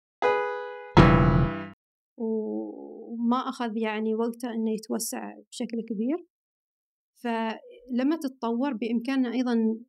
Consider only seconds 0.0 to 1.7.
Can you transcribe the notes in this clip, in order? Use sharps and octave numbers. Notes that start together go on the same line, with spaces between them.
G#4 B4
E1 G2 C#3 E3 F3